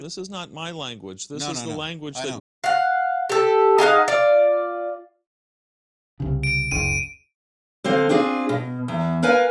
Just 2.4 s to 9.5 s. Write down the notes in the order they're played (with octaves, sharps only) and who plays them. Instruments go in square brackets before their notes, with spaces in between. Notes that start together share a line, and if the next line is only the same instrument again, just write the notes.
[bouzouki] F5 F#5
G4 A4
D#4 G#4 F5 F#5
F4 D5
[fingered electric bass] C2 C#3
[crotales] D7
[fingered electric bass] F#1 C#2 [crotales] D#7
[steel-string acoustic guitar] D3 C4 C5 F5
C4 D4 F4 G#4
B2
E2
A#4 B4 F5 G#5